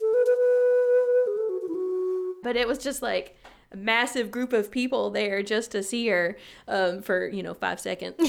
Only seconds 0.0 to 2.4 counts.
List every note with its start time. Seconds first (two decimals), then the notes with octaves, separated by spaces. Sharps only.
0.01 A4
0.14 B4
0.26 B4
0.38 B4
1.27 G#4
1.37 A4
1.49 F#4
1.62 F#4
1.68 E4
1.75 F#4